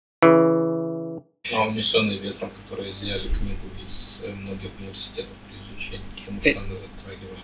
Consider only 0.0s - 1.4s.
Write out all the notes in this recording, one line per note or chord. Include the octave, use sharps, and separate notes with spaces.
C#3 E3